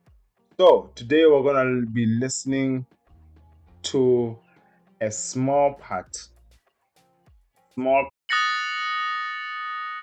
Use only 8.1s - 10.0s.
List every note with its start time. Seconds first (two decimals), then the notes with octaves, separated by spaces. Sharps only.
8.29 D#6 F#6 A6 A#6 C#7 F#7